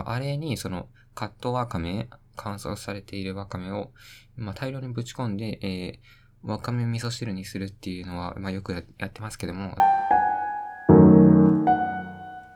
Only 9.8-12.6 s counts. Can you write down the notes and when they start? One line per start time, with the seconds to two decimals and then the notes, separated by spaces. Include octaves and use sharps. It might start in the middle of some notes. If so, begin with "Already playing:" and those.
Already playing: G5 A5
10.11 F#5 G#5
10.89 F#2 D#3 F#3 A3
11.67 F#5